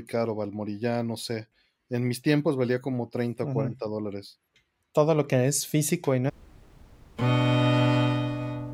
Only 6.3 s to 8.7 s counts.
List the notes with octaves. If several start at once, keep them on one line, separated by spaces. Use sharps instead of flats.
B2 D4 D#5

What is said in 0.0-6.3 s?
caro, Valmori, ya no sé. En mis tiempos valía como 30 o Ujú. 40 dólares. Todo lo que es físico y no